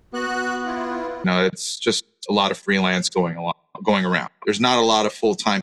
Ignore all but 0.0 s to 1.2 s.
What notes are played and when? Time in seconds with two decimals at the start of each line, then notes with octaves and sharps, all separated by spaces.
0.14 B3 F#4 F#6
0.65 E4 F4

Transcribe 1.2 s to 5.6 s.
know, it's just a lot of freelance going along, going around. There's not a lot of full-time